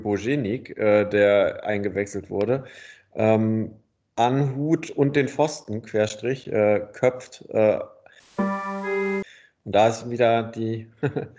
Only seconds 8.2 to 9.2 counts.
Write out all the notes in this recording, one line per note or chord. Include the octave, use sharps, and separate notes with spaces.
G3 D5
G4 G#4